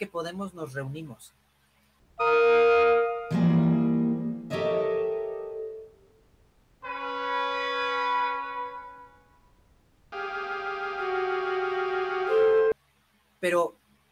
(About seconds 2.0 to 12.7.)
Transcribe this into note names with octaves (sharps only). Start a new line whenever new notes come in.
A#4 F5 D#6
E3 F3 G3 A3 A#3 G#4
G4 A4 A#4 C#5 D#5 E5
C#4 B4
G4 G#4 F5
F#4
A4 C5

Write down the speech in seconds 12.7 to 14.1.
Pero